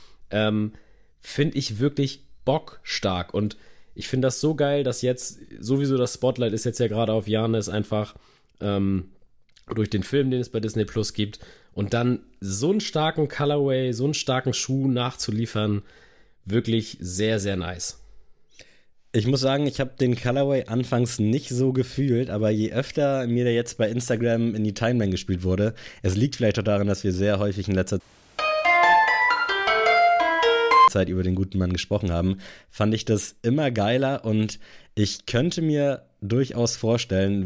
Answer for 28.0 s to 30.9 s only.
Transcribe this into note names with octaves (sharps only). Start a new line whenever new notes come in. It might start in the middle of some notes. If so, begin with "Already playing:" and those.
D#5
F4
A5
B5
F6
G4
A3
F5
E4
A#4
C6